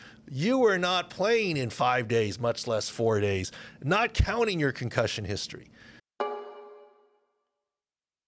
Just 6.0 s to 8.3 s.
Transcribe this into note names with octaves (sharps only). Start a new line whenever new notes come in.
G#4 D5